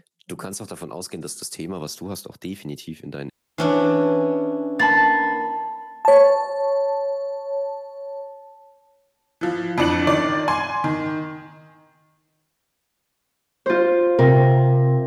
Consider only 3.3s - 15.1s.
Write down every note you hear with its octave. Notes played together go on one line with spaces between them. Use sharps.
E3 C#4 D4
A#3 A5 B5 A6
C#5 A5
E3 F3
F2 E3 D4 C#7 F#7
D#3 D5
G#5 C6
D#3
F4 C5
C3 A#4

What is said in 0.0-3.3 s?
du kannst auch davon ausgehen, dass das Thema, was du hast, auch definitiv in deinen